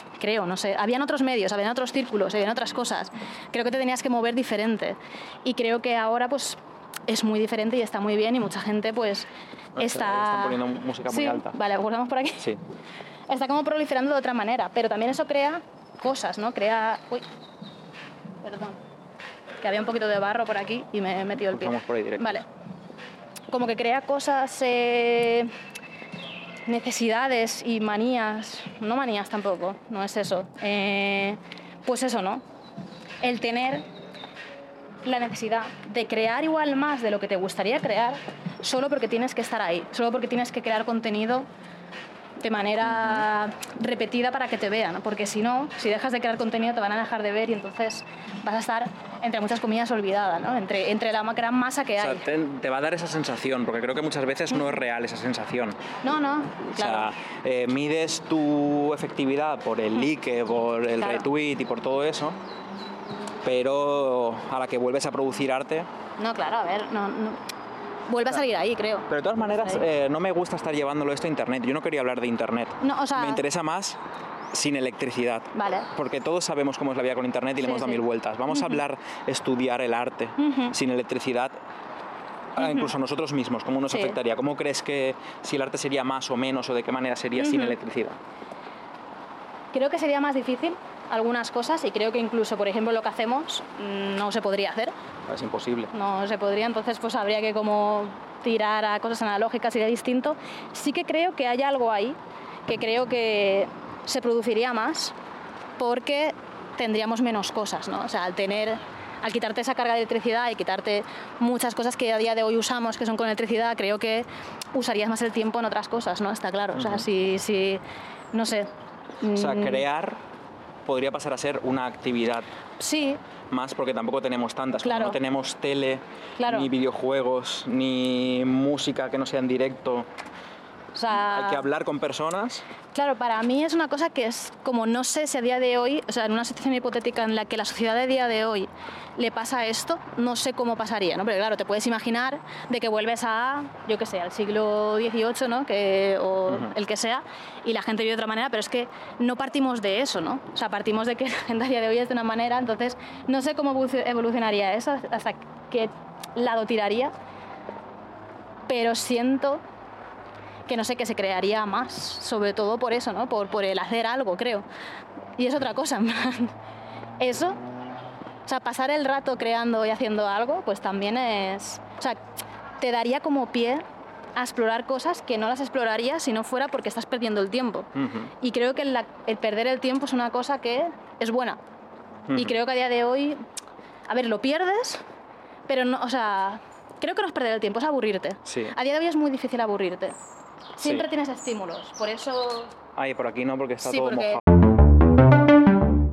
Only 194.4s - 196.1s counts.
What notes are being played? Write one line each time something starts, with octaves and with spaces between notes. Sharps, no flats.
F2
A2
D2
E2
C3
D4
D4
G3
D2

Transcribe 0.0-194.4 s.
creo, no sé, habían otros medios, habían otros círculos, habían otras cosas. Creo que te tenías que mover diferente. Y creo que ahora, pues, es muy diferente y está muy bien y mucha gente, pues, Está- está... están poniendo música muy Sí, alta. Vale, volvamos por aquí Sí. está como proliferando de otra manera, pero también eso crea cosas, ¿no? Crea... Uy, perdón, que había un poquito de barro por aquí y me he metido el pie. Vamos por ahí directo. Vale. Como que crea cosas, eh, necesidades y manías, no manías tampoco, no es eso. Eh, pues eso, ¿no? El tener la necesidad de crear igual más de lo que te gustaría crear solo porque tienes que estar ahí, solo porque tienes que crear contenido de manera repetida para que te vean, porque si no, si dejas de crear contenido te van a dejar de ver y entonces vas a estar, entre muchas comillas, olvidada, ¿no? Entre, entre la gran masa que O sea, hay. te, te va a dar esa sensación, porque creo que muchas veces no es real esa sensación. No, no, O claro. sea, eh, mides tu efectividad por el like, por el Claro. retweet y por todo eso, pero a la que vuelves a producir arte. No, claro, a ver, no, no. Vuelve a salir ahí, creo. Pero de todas maneras, eh, no me gusta estar llevándolo esto a internet. Yo no quería hablar de internet. No, o sea- me interesa más sin electricidad. Vale. Porque todos sabemos cómo es la vida con internet y le Sí, hemos dado sí. mil vueltas. Vamos a hablar, estudiar el arte sin electricidad. ah, Incluso a nosotros mismos, ¿cómo nos Sí. afectaría? ¿Cómo crees que si el arte sería más o menos o de qué manera sería sin electricidad? Creo que sería más difícil algunas cosas y creo que incluso, por ejemplo, lo que hacemos mm, no se podría hacer. Es imposible. no se podría, entonces pues habría que como tirar a cosas analógicas, sería distinto. Sí que creo que hay algo ahí, que creo que se produciría más porque tendríamos menos cosas, ¿no? O sea, al tener, al quitarte esa carga de electricidad y quitarte muchas cosas que a día de hoy usamos que son con electricidad, creo que usarías más el tiempo en otras cosas, ¿no? Está claro. O sea, si, si no sé. O sea, mm, crear podría pasar a ser una actividad Sí, más porque tampoco tenemos tantas. Claro. no tenemos tele, Claro. ni videojuegos, ni música que no sea en directo. O sea... Hay que hablar con personas. Claro, para mí es una cosa que es como no sé si a día de hoy, o sea, en una situación hipotética en la que la sociedad de día de hoy le pasa esto, no sé cómo pasaría, ¿no? Pero claro, te puedes imaginar de que vuelves a, yo qué sé, al siglo XVIII, ¿no? Que, o el que sea, y la gente vive de otra manera, pero es que no partimos de eso, ¿no? O sea, partimos de que la gente a día de hoy es de una manera, entonces no sé cómo evoluc- evolucionaría eso, hasta qué lado tiraría, pero siento que no sé, que se crearía más, sobre todo por eso, ¿no? Por, por el hacer algo, creo. Y es otra cosa, en plan, eso O sea, pasar el rato creando y haciendo algo, pues también es... O sea, te daría como pie a explorar cosas que no las explorarías si no fuera porque estás perdiendo el tiempo. Ujú. Y creo que la- el perder el tiempo es una cosa que es buena. Y Ujú. creo que a día de hoy, a ver, lo pierdes, pero no, o sea, creo que no es perder el tiempo, es aburrirte. Sí. A día de hoy es muy difícil aburrirte. Siempre Sí. tienes estímulos, por eso Ay, por aquí no, porque está Sí, todo porque mojado.